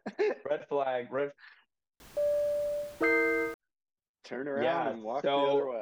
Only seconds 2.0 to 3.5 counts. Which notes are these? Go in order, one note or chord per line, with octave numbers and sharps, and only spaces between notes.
D5
E4 A#4 E5 D#6 G6 C7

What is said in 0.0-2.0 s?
Like, red flag. Red.